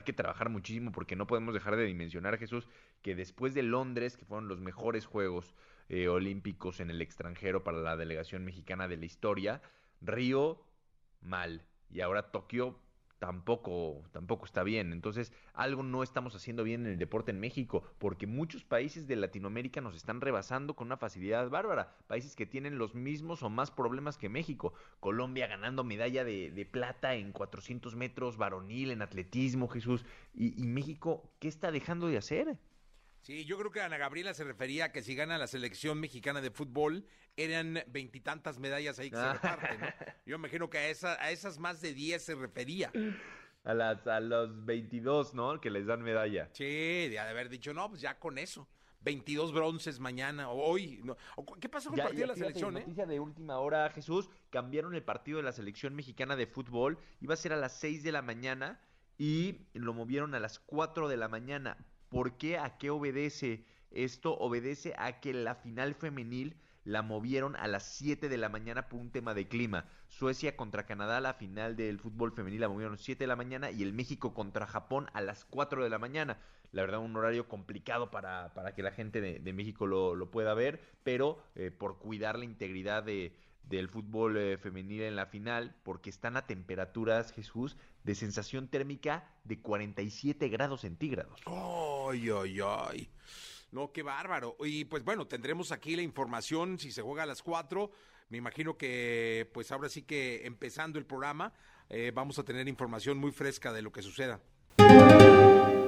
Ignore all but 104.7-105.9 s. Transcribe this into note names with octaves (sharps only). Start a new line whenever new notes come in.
G#4
C4
D4
D#4
G4